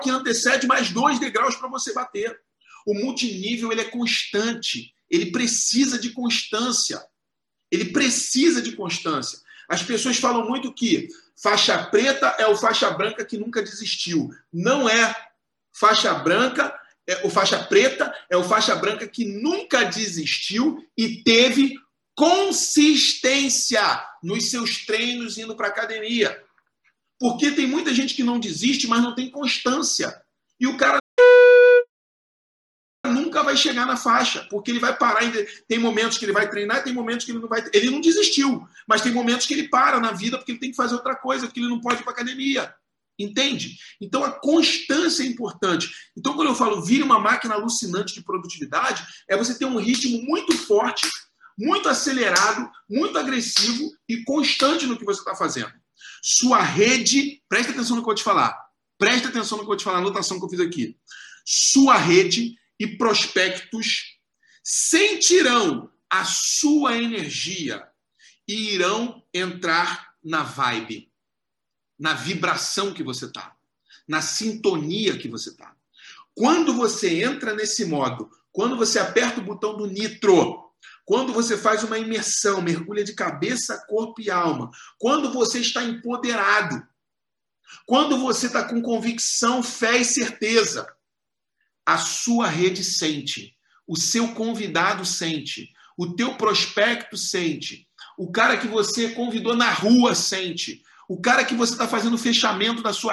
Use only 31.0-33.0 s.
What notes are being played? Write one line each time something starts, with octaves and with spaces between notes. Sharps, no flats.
B4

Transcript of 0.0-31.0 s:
que antecede mais dois degraus para você bater. O multinível ele é constante, ele precisa de constância. Ele precisa de constância. As pessoas falam muito que faixa preta é o faixa branca que nunca desistiu. Não é faixa branca, é o faixa preta é o faixa branca que nunca desistiu e teve consistência nos seus treinos indo para academia. Porque tem muita gente que não desiste, mas não tem constância. E o cara